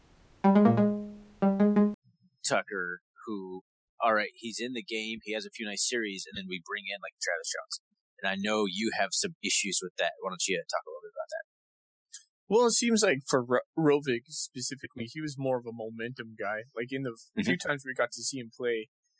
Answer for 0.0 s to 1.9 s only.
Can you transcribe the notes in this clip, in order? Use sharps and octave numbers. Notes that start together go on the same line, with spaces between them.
G3
G#3
A#2 A#3
G#3
G3
G#3
G#3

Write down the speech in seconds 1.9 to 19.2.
Tucker, who, all right, he's in the game, he has a few nice series, and then we bring in like Travis Johnson. And I know you have some issues with that. Why don't you talk a little bit about that? Well, it seems like for Rovig specifically, he was more of a momentum guy. Like in the mm-hmm. few times we got to see him play,